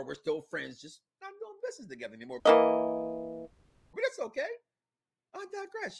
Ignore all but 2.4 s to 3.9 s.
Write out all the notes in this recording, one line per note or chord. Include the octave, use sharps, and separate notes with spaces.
E3 A#3 D#5